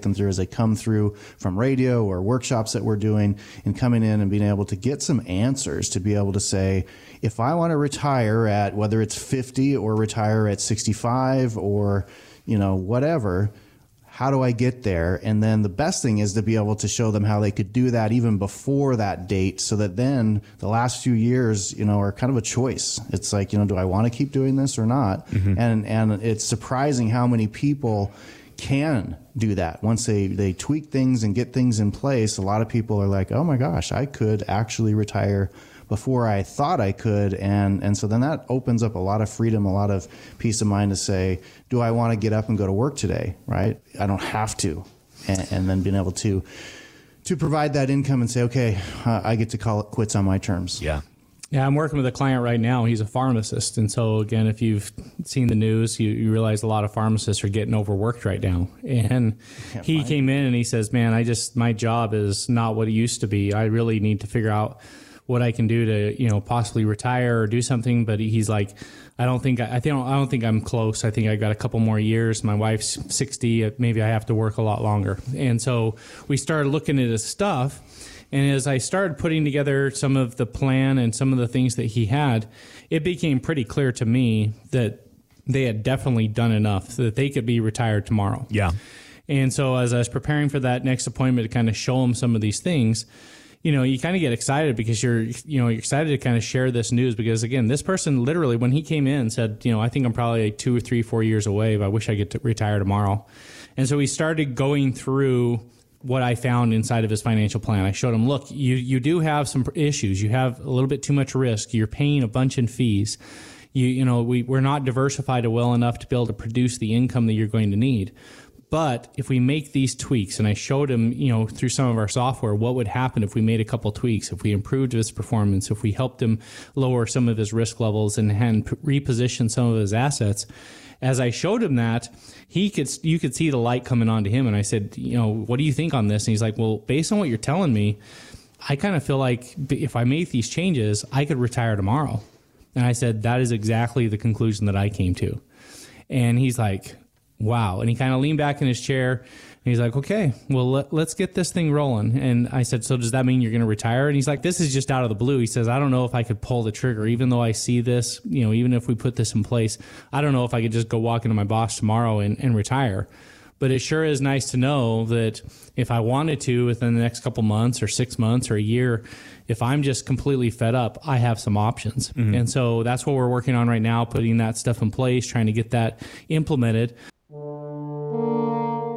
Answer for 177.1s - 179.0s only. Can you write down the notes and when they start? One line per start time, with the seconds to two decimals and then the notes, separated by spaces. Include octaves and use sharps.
177.32 D3
178.12 A#3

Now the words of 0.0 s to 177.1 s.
them through as they come through from radio or workshops that we're doing and coming in and being able to get some answers to be able to say, if I want to retire at whether it's 50 or retire at 65 or, you know, whatever, how do I get there? And then the best thing is to be able to show them how they could do that even before that date so that then the last few years, you know, are kind of a choice. It's like, you know, do I want to keep doing this or not? Mm-hmm. And and it's surprising how many people can do that once they they tweak things and get things in place a lot of people are like oh my gosh i could actually retire before i thought i could and and so then that opens up a lot of freedom a lot of peace of mind to say do i want to get up and go to work today right i don't have to and, and then being able to to provide that income and say okay uh, i get to call it quits on my terms Yeah. Yeah, I'm working with a client right now. He's a pharmacist. And so, again, if you've seen the news, you, you realize a lot of pharmacists are getting overworked right now. And he came in and he says, Man, I just, my job is not what it used to be. I really need to figure out what I can do to, you know, possibly retire or do something. But he's like, I don't think, I think, I don't think I'm close. I think I got a couple more years. My wife's 60. Maybe I have to work a lot longer. And so we started looking at his stuff. And as I started putting together some of the plan and some of the things that he had, it became pretty clear to me that they had definitely done enough so that they could be retired tomorrow. Yeah. And so as I was preparing for that next appointment to kind of show him some of these things, you know, you kind of get excited because you're, you know, you're excited to kind of share this news because again, this person literally when he came in said, you know, I think I'm probably like two or three, four years away, but I wish I could retire tomorrow. And so we started going through what I found inside of his financial plan. I showed him, look, you, you do have some issues. You have a little bit too much risk. You're paying a bunch in fees. You, you know, we, we're not diversified well enough to be able to produce the income that you're going to need. But if we make these tweaks, and I showed him, you know, through some of our software, what would happen if we made a couple tweaks, if we improved his performance, if we helped him lower some of his risk levels and, and reposition some of his assets. As I showed him that, he could, you could see the light coming on to him. And I said, you know, what do you think on this? And he's like, well, based on what you're telling me, I kind of feel like if I make these changes, I could retire tomorrow. And I said, that is exactly the conclusion that I came to. And he's like, wow. And he kind of leaned back in his chair. And he's like, okay, well, let, us get this thing rolling. And I said, so does that mean you're going to retire? And he's like, this is just out of the blue. He says, I don't know if I could pull the trigger, even though I see this, you know, even if we put this in place, I don't know if I could just go walk into my boss tomorrow and, and retire. But it sure is nice to know that if I wanted to within the next couple months or six months or a year, if I'm just completely fed up, I have some options. Mm-hmm. And so that's what we're working on right now, putting that stuff in place, trying to get that implemented